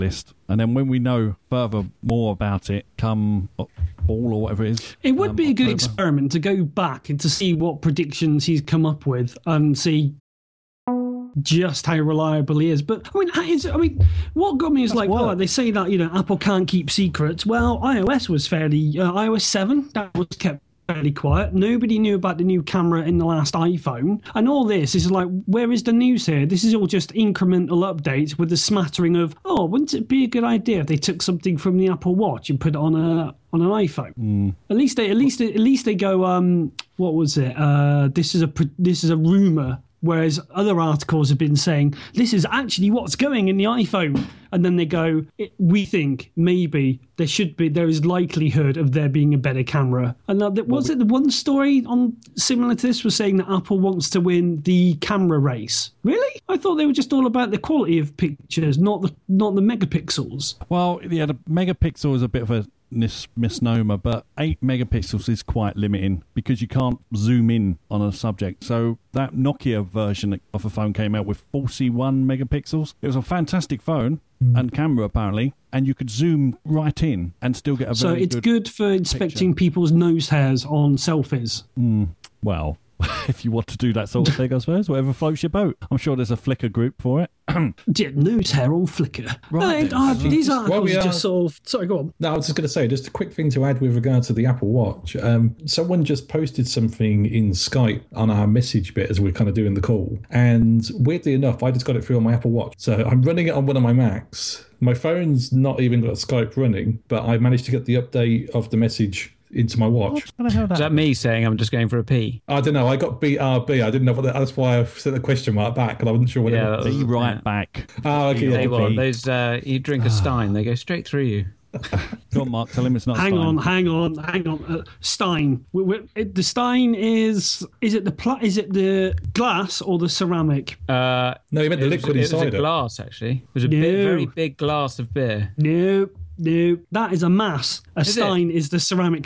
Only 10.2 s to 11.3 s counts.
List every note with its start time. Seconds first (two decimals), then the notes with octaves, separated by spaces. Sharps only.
10.87 B3